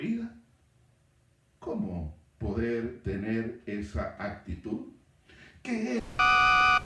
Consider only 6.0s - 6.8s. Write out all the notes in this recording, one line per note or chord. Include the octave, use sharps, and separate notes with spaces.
F#5 D6 D#6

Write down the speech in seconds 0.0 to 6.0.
vida. ¿Cómo poder tener esa actitud? ¿Qué